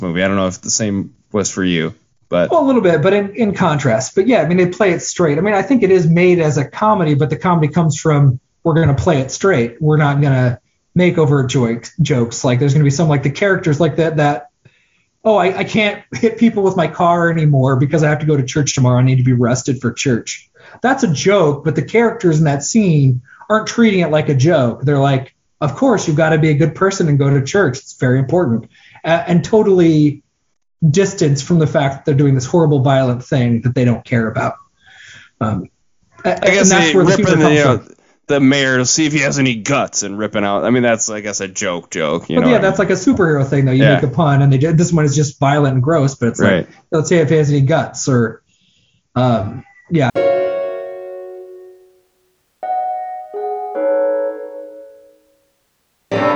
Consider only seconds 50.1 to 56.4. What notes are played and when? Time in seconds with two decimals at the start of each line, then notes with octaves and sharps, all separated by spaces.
50.15 F#4 A#4 C5 C#5 E5 F5
52.63 D#5 F#5
53.34 G#4 F#5
53.75 D#4 A4 B4 C#5
56.11 G2 C3 C#4 A4 D5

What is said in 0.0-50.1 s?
movie. I don't know if the same was for you, but Well, a little bit, but in, in contrast. But yeah, I mean, they play it straight. I mean, I think it is made as a comedy, but the comedy comes from we're going to play it straight. We're not going to make over jokes. Jokes like there's going to be some like the characters like that that oh I, I can't hit people with my car anymore because I have to go to church tomorrow. I need to be rested for church. That's a joke, but the characters in that scene aren't treating it like a joke. They're like, of course you've got to be a good person and go to church. It's very important, uh, and totally distance from the fact that they're doing this horrible, violent thing that they don't care about. Um, I guess that's where the humor the, comes know, from. The mayor to see if he has any guts and ripping out. I mean, that's I guess a joke, joke. You But know, yeah, what I that's like a superhero thing though. You Yeah. make a pun, and they did this one is just violent and gross, but it's Right. like let's say if he has any guts or, um, yeah,